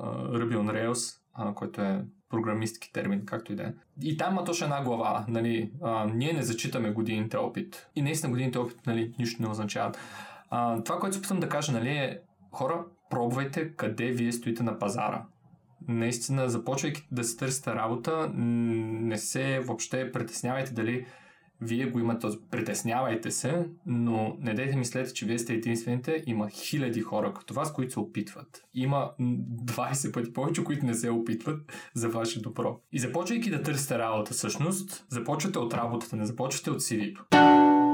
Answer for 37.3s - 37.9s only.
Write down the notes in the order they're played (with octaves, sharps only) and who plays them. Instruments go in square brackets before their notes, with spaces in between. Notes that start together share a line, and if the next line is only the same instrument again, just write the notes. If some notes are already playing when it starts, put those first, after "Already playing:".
[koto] B2 D4 F#4